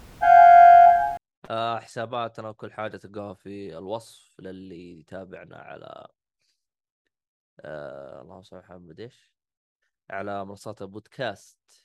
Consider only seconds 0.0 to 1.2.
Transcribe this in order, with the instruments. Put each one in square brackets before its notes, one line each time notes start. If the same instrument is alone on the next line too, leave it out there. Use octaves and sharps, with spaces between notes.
[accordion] F5 F#5 G#5 G6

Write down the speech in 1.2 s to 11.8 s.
آه حساباتنا وكل حاجة تلقاها في الوصف للي يتابعنا على آه اللهم صل على محمد إيش على منصات البودكاست